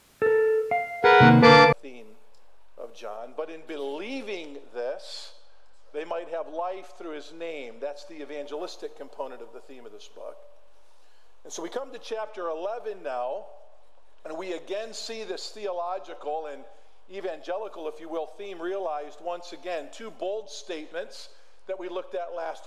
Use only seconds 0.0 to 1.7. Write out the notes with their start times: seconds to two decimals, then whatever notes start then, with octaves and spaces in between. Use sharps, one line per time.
0.22 A4 A#4
0.71 F5
1.04 G#4 A#4 B4 F#5
1.20 C3 D#3 A#3
1.43 D3 A#3 B4 A5 D6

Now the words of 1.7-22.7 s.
theme of John. But in believing this, they might have life through his name. That's the evangelistic component of the theme of this book. And so we come to chapter 11 now, and we again see this theological and evangelical, if you will, theme realized once again. Two bold statements that we looked at last